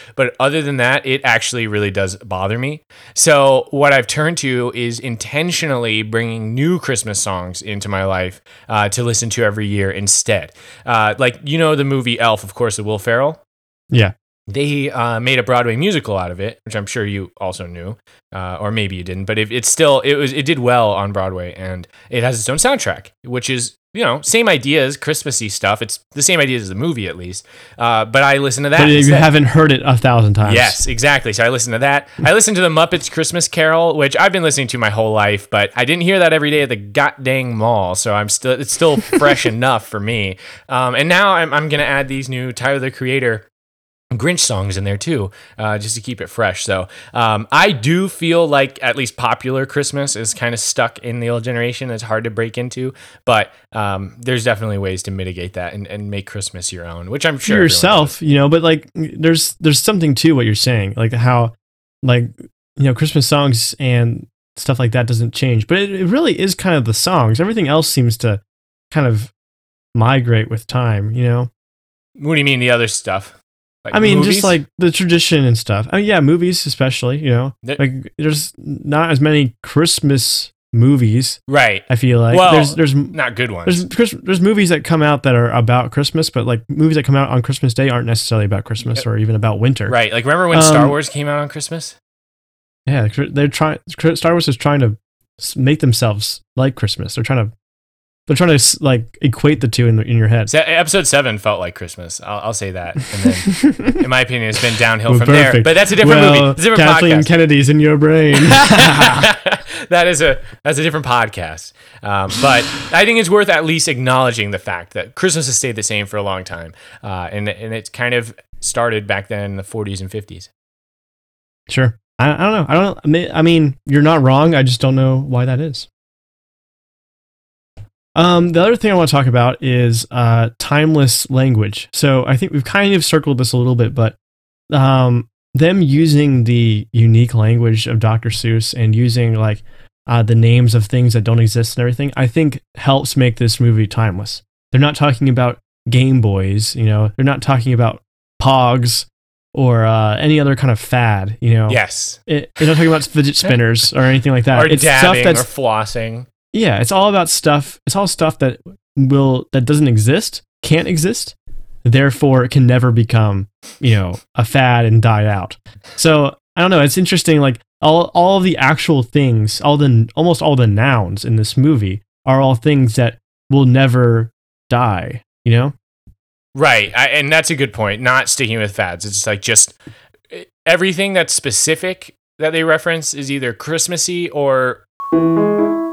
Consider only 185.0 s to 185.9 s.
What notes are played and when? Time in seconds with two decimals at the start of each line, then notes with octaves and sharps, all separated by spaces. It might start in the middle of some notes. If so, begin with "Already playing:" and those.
Already playing: C#6
185.12 E3
185.36 G#3
185.58 E4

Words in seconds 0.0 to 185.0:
But other than that, it actually really does bother me. So what I've turned to is intentionally bringing new Christmas songs into my life uh, to listen to every year instead. Uh, like you know the movie Elf, of course, with Will Ferrell Yeah. they uh, made a Broadway musical out of it, which I'm sure you also knew, uh, or maybe you didn't. But if it's still, it was, it did well on Broadway, and it has its own soundtrack, which is you know same ideas, Christmassy stuff. It's the same ideas as the movie, at least. Uh, but I listen to that. But you instead. haven't heard it a thousand times. Yes, exactly. So I listen to that. I listened to the Muppets Christmas Carol, which I've been listening to my whole life, but I didn't hear that every day at the god dang mall. So I'm still it's still fresh enough for me. Um, and now I'm I'm gonna add these new Tyler the Creator Grinch songs in there too, uh, just to keep it fresh. So um, I do feel like at least popular Christmas is kind of stuck in the old generation. It's hard to break into, but um, there's definitely ways to mitigate that and, and make Christmas your own, which I'm sure yourself, you know, but like there's there's something to what you're saying, like how like you know Christmas songs and stuff like that doesn't change, but it, it really is kind of the songs. Everything else seems to kind of migrate with time, you know. What do you mean the other stuff? Like I mean, movies? just like the tradition and stuff. I mean, yeah, movies especially. You know, like there's not as many Christmas movies. right, I feel like Well, there's there's not good ones. there's there's movies that come out that are about Christmas, but like movies that come out on Christmas Day aren't necessarily about Christmas or even about winter. Right, like remember when Star Um, Wars came out on Christmas? Yeah, they're trying. Star Wars is trying to make themselves like Christmas. They're trying to they're trying to like equate the two in the, in your head. Se- episode seven felt like Christmas. I'll, I'll say that. And then, in my opinion, it's been downhill Well, from there. But that's a different well, movie. It's a different Kathleen podcast. Kennedy's in your brain. that is a that's a different podcast. Um, but I think it's worth at least acknowledging the fact that Christmas has stayed the same for a long time, uh, and and it's kind of started back then in the 40s and 50s. Sure. I, I don't know. I don't. I mean, you're not wrong. I just don't know why that is. Um, the other thing I want to talk about is uh, timeless language. So I think we've kind of circled this a little bit, but um, them using the unique language of Dr. Seuss and using like uh, the names of things that don't exist and everything, I think helps make this movie timeless. They're not talking about Game Boys, you know. They're not talking about Pogs or uh, any other kind of fad, you know. Yes, It, they're not talking about fidget spinners or anything like that. or it's stuff dabbing or that's flossing. Yeah, it's all about stuff. It's all stuff that will that doesn't exist, can't exist, therefore it can never become, you know, a fad and die out. So I don't know. It's interesting. Like all all of the actual things, all the almost all the nouns in this movie are all things that will never die. You know? Right, I, and that's a good point. Not sticking with fads. It's like just everything that's specific that they reference is either Christmassy or